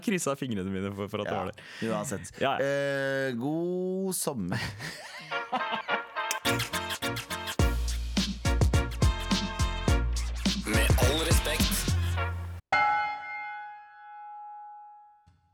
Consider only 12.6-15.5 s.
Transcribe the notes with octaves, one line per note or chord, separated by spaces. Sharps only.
G#5 E6 F#6 C7